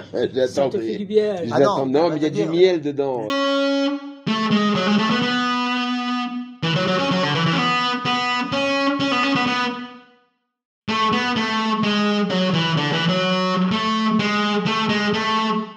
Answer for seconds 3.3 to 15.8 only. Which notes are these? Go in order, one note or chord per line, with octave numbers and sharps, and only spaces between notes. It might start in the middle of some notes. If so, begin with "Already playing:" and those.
Already playing: C#4
A3
G#3
F#3
G#3
A3
B3
B3
E3
F#3
F#3
C#4
F#3
D3
E3
E3
C#4
B3
B3
C#4
C#4
B3
C#4
B3
B3
A3
B3
A3
G#3
F#3
E3
D3
E3
F#3
A3
G#3
A3
G#3
A3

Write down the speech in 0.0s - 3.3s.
Ça te fait du bien. Ah non, Non, mais il y a du miel dedans.